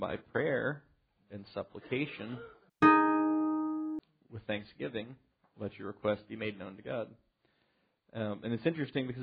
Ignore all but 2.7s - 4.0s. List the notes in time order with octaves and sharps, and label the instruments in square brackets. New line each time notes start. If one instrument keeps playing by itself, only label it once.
[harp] D#4 G#4